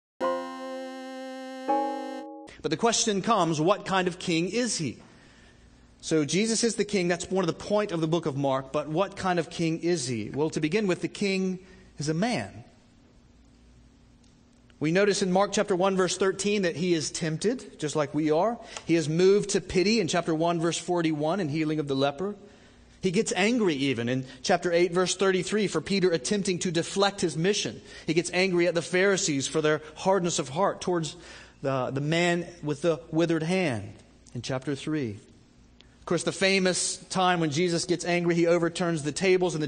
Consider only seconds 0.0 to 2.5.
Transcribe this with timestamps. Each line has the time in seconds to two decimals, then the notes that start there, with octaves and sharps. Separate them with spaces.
0.21 C4 F4 C5 F5 C6
1.68 D#4 A#4 C#5 G#5 C#6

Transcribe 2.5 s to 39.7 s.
But the question comes, what kind of King is he? So Jesus is the King. That's one of the point of the book of Mark. But what kind of King is he? Well, to begin with, the King is a man. We notice in Mark chapter 1 verse 13 that he is tempted, just like we are. He is moved to pity in chapter 1 verse 41 in healing of the leper. He gets angry even in chapter 8 verse 33 for Peter attempting to deflect his mission. He gets angry at the Pharisees for their hardness of heart towards the, the man with the withered hand in chapter 3. Of course, the famous time when Jesus gets angry, he overturns the tables in the